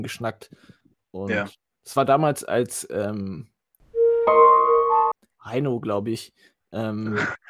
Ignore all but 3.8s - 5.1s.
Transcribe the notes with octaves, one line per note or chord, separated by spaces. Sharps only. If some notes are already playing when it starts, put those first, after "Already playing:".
A#4
D#5 C6 C#6
A5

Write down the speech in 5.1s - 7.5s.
Heino, glaube ich, ähm,